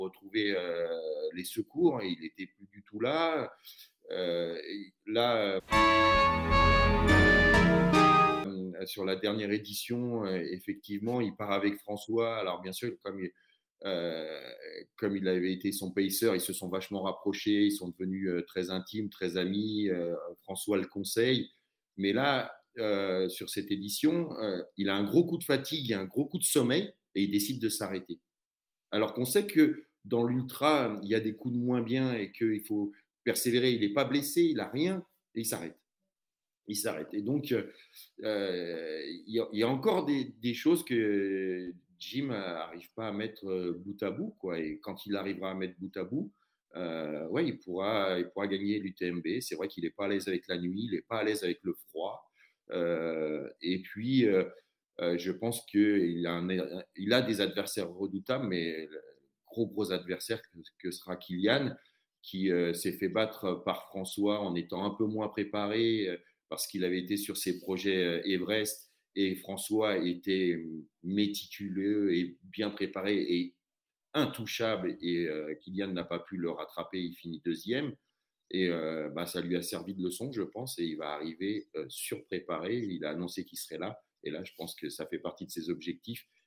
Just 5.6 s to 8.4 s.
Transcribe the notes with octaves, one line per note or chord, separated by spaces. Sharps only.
F#2 D4 E4 C#5 A5
E2 G#3 D4
F1 C#5
F#2 D#4 D5 A6
D3 F3 E4 A#4
D#4 G4 G#4 D#6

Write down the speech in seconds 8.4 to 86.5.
euh, sur la dernière édition, euh, effectivement, il part avec François. Alors, bien sûr, comme il, comme il avait été son pacer, ils se sont vachement rapprochés, ils sont devenus très intimes, très amis. François le conseille. Mais là, sur cette édition, il a un gros coup de fatigue, un gros coup de sommeil et il décide de s'arrêter. Alors qu'on sait que dans l'ultra, il y a des coups de moins bien et qu'il faut persévérer. Il n'est pas blessé, il n'a rien et il s'arrête il s'arrête. Et donc, euh, il y, a encore des, choses que Jim n'arrive pas à mettre euh, bout à bout. Et quand il arrivera à mettre bout à bout, euh, il, pourra, il pourra gagner l'UTMB. C'est vrai qu'il n'est pas à l'aise avec la nuit, il n'est pas à l'aise avec le froid. Et puis, je pense qu'il a, il a des adversaires redoutables, mais gros, gros adversaire que, que sera Kylian, qui s'est fait battre par François en étant un peu moins préparé parce qu'il avait été sur ses projets euh, Everest et François était méticuleux et bien préparé et intouchable et euh, Kylian n'a pas pu le rattraper, il finit deuxième. Et euh, bah, ça lui a servi de leçon, je pense, et il va arriver euh, surpréparé. Il a annoncé qu'il serait là. Et là, je pense que ça fait partie de ses objectifs.